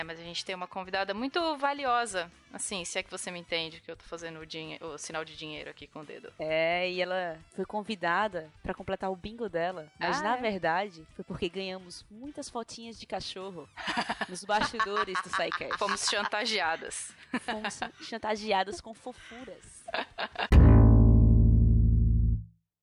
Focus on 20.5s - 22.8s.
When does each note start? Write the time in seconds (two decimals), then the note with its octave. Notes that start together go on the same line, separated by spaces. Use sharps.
20.52 A1 D#2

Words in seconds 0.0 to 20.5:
Mas a gente tem uma convidada muito valiosa. Assim, se é que você me entende que eu tô fazendo o, dinhe- o sinal de dinheiro aqui com o dedo. É, e ela foi convidada pra completar o bingo dela. Mas Ah, na é? verdade, foi porque ganhamos muitas fotinhas de cachorro nos bastidores do SciCast. Fomos chantageadas. Fomos chantageadas com fofuras.